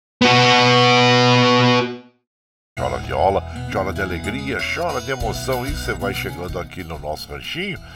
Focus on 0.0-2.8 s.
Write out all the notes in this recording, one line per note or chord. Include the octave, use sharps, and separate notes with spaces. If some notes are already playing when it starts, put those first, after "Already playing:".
B3 F#4